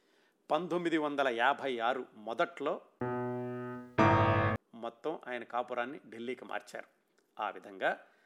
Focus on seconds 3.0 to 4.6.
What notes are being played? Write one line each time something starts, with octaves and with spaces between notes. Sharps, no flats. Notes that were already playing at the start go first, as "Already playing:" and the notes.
B2
G1 A2 E5 A#5 D6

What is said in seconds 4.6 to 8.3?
మొత్తం ఆయన కాపురాన్ని ఢిల్లీకి మార్చారు. ఆ విధంగా